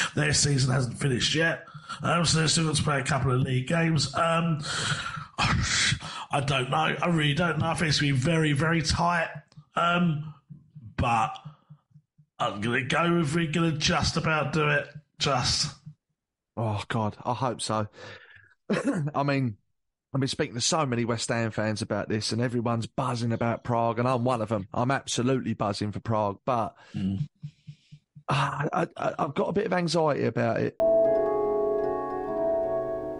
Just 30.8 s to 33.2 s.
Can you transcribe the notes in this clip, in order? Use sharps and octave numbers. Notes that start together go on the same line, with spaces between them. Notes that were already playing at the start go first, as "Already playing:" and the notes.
Already playing: C3 E3 A3 D#4
C#3 G#4
F#4
G#4
F#3 A3
G#4
C#3 F#4
F#4
F#3 A3 E4
D#4
C3 C#5
D#3